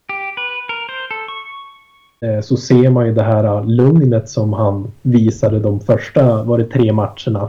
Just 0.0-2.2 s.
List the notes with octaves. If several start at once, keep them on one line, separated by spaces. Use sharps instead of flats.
G4
B4
A#4
C5
A4
C#6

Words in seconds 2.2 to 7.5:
så ser man ju det här lugnet som han visade de första, var det tre matcherna.